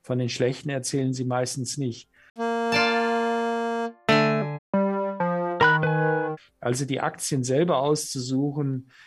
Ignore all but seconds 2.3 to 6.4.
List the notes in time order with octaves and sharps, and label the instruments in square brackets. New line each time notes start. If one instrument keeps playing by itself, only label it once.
[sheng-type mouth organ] A#3
[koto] F4 D5 A5
[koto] D3 G#5 [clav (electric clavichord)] A3
[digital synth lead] G3
F3
[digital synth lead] D#3 [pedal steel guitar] A#4 B5 F#6
[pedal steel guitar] B4 G#5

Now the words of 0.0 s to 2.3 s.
Von den schlechten erzählen sie meistens nicht.